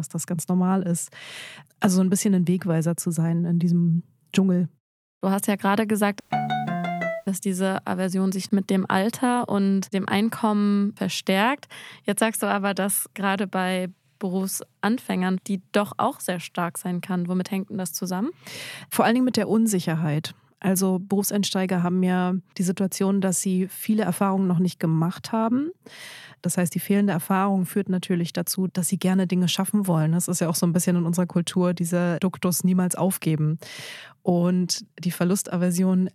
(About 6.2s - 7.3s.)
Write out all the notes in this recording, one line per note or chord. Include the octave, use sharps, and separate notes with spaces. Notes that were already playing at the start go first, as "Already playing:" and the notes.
D2 F#5
F#5
F3 F5
F5
E5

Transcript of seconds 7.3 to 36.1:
dass diese Aversion sich mit dem Alter und dem Einkommen verstärkt. Jetzt sagst du aber, dass gerade bei Berufsanfängern, die doch auch sehr stark sein kann. Womit hängt denn das zusammen? Vor allen Dingen mit der Unsicherheit. Also Berufseinsteiger haben ja die Situation, dass sie viele Erfahrungen noch nicht gemacht haben. Das heißt, die fehlende Erfahrung führt natürlich dazu, dass sie gerne Dinge schaffen wollen. Das ist ja auch so ein bisschen in unserer Kultur, dieser Duktus niemals aufgeben. Und die Verlustaversion